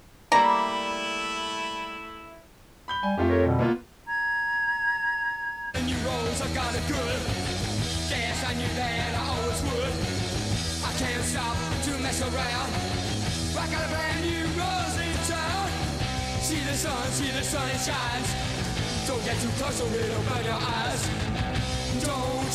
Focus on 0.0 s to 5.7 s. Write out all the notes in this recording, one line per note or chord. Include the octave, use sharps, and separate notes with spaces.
G3 A3 A#3 E4 D5 A#5
B5 G6 G7
G3 G#5
F2 A3 F4 G4
A4 A#4 C#5
B2 D3 G3
A#3 B3 F4
A#5 G#6